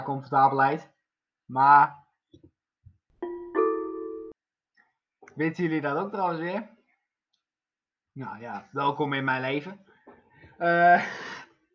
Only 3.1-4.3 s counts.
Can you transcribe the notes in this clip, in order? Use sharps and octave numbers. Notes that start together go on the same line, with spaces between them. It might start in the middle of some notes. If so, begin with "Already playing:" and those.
F4
E4 F#4 G#4 A4